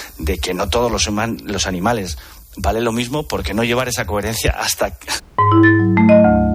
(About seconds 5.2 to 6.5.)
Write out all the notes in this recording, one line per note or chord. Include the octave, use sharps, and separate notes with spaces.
G#2
E4
A6
F#3
A3
D#5
D2